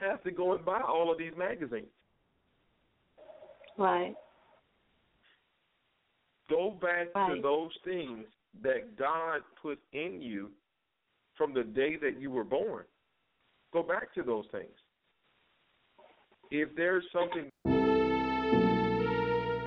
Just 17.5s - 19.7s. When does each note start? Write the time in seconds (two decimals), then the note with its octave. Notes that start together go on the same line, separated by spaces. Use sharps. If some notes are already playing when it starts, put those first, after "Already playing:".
17.65 C2 C3 E3 A4
18.52 C2 B2 F#3 A#3 C#4
18.96 A#4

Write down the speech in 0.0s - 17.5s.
have to go and buy all of these magazines. Right. Go back right. to those things that God put in you from the day that you were born. Go back to those things. If there's something